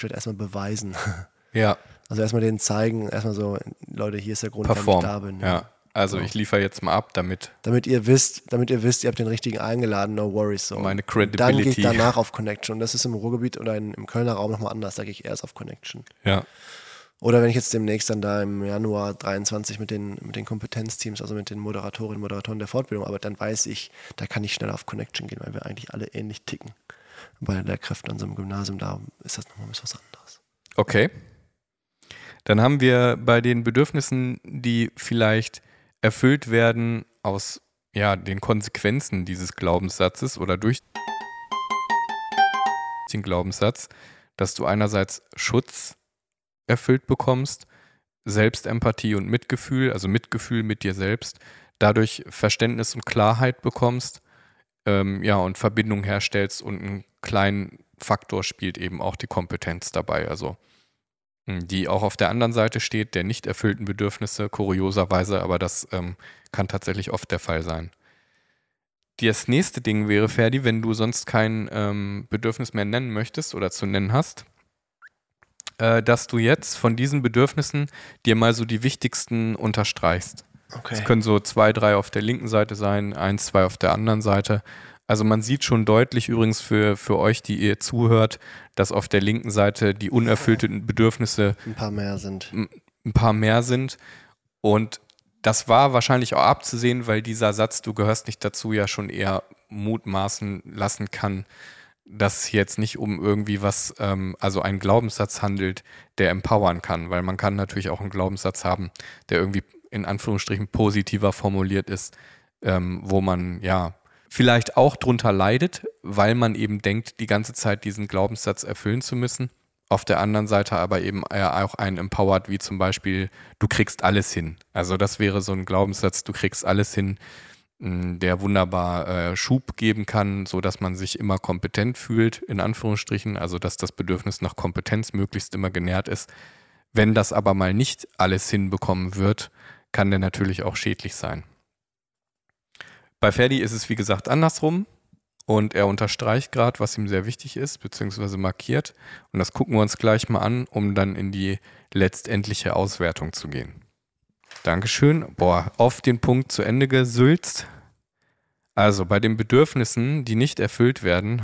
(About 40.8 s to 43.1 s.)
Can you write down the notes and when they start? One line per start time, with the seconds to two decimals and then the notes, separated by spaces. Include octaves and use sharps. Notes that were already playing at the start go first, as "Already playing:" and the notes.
40.95 A#5
41.08 A5
41.21 A#5
41.52 C6
41.70 C6
41.90 A#5
42.09 A5
42.32 A5
42.38 G5
42.54 C6
42.66 A#5